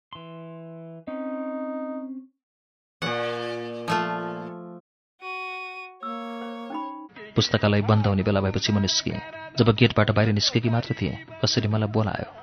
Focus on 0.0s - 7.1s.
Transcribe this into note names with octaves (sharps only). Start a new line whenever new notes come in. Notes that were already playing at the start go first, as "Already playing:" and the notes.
E3 C6
C4 C#4 D#4
E2 A#2 F#5
F3 A3 F4
F#4 D#7
A#3 C#5 E6
C5
C#4 D#4 B5